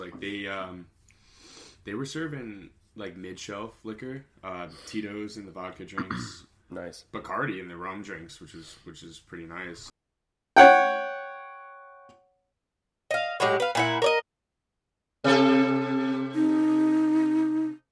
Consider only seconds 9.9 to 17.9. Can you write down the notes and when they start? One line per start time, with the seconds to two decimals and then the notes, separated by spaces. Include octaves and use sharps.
10.56 C#5 F#5 G5
13.11 D#5 F5
13.40 A2 F#3 G#3 G4
13.60 B4 F5
13.75 A#2 E4 F#5
14.02 A#4 D5 D#5
15.24 C3 A4
16.35 D#4